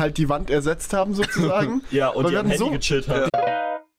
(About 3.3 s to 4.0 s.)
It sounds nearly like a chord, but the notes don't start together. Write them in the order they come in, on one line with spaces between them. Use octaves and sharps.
F5 G#4 B4 D#4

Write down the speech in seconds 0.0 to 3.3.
halt die Wand ersetzt haben sozusagen? Ja, und Weil die hatten Handy so- gechillt haben.